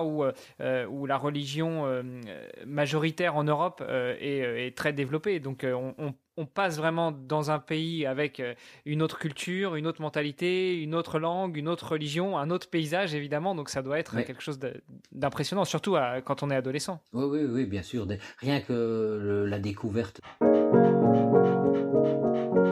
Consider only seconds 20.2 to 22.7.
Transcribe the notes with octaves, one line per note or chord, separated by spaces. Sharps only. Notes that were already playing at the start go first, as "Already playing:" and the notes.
A#3 D#4 G#4 C#5
C#3 F#3 A#3
A#2 G#3 C#4
C#3 F#3 A#3 F#4 A#4
G#3 C#4 A#4
C#3 A#3 D#4 A#4 D#5
A#3 F#4 D#5
F#3 C#4 A#4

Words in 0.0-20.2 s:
où euh, où la religion euh, majoritaire en Europe est, est, très développée. Donc on, on on passe vraiment dans un pays avec euh, une autre culture, une autre mentalité, une autre langue, une autre religion, un autre paysage évidemment. Donc ça doit être quelque chose d'impressionnant, surtout quand on est adolescent. Oui, oui, oui, bien sûr. Rien que la découverte